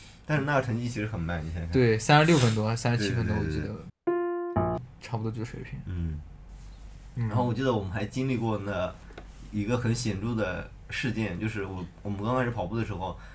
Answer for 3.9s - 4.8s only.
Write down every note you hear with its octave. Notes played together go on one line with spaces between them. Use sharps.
F4
A#1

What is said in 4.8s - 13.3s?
差不多这个水平。嗯，嗯，然后我记得我们还经历过那一个很显著的事件，就是我我们刚开始跑步的时候，